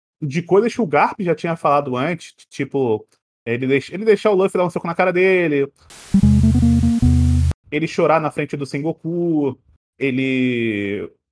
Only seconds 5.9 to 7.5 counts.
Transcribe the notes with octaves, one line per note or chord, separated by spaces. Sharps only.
G3
E2 C3 G#3
A3
B3
A#3
A#3
E2 C3 B3